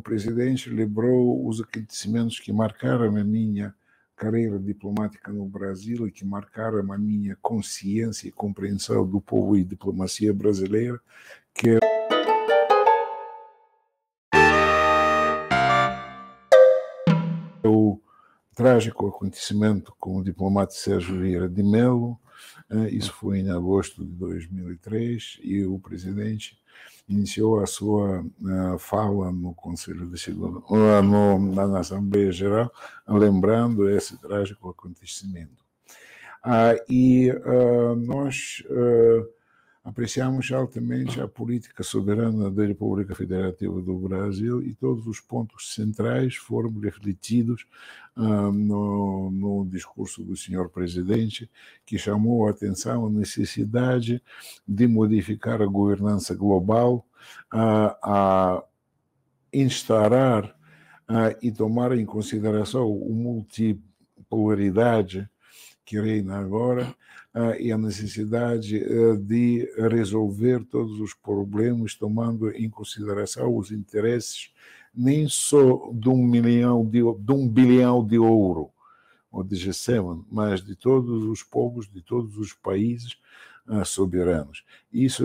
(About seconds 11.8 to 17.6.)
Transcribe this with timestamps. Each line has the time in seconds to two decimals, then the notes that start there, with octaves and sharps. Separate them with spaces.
11.81 A4 E5
12.10 D#4 F4 B4 D#5
12.27 A4 A5
12.48 A#4 D5 G5
12.70 G#4 B4 C5 G#5
12.86 A#4 C#5 A5
14.33 D#2 G4 A4 A5
14.51 D#5
15.51 C2 F5
15.69 D5
16.52 C5 D#5 D6
17.07 E3 G3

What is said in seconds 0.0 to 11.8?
presidente lembrou os acontecimentos que marcaram a minha carreira diplomática no Brasil e que marcaram a minha consciência e compreensão do povo e diplomacia brasileira, que é